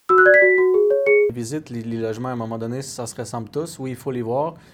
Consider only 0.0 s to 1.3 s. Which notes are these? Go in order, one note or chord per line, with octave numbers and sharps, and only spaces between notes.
F#4 E6
F#6
D5 G#6
B6
F#4
F#4
G#4
C#5
G#4 C#7